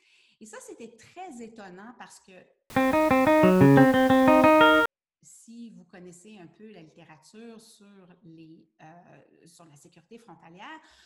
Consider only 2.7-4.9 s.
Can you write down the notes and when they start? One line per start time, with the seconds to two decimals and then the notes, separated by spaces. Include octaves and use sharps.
2.76 C4
2.93 D#4
3.11 C4
3.27 D#4
3.43 F#3
3.61 C#3
3.77 C4
3.94 C4
4.10 C4
4.28 D#4
4.44 D#4
4.61 A#4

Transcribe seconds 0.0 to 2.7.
Et ça, c'était très étonnant parce que